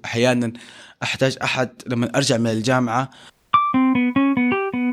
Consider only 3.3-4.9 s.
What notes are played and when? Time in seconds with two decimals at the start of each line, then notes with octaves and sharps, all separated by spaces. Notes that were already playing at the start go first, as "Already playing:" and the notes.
3.54 D6
3.74 C4
3.95 B3
4.16 C#4
4.37 B3
4.52 G4
4.74 B3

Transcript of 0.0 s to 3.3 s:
أحيانا أحتاج أحد لما أرجع من الجامعة